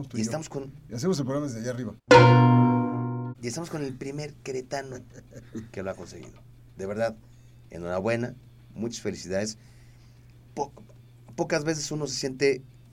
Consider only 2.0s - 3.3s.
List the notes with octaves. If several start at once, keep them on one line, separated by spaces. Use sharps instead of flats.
B2 D4 F4 A#4 B4 F6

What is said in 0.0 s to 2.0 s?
y, Y yo? estamos con Y hacemos el programa desde allá arriba.